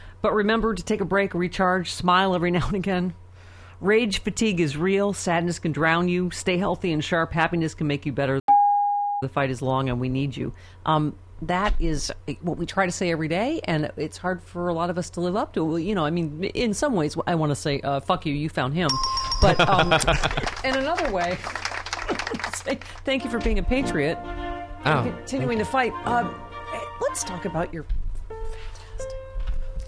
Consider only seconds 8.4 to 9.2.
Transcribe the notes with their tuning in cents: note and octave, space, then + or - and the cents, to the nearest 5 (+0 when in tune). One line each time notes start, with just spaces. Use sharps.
G#5 -30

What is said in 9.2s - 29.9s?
The fight is long, and we need you. Um, that is what we try to say every day, and it's hard for a lot of us to live up to. Well, You know, I mean, in some ways, I want to say, uh, "Fuck you, you found him," but um, in another way, say, thank you for being a patriot Oh, continuing to fight. Um, eh, let's talk about your fantastic.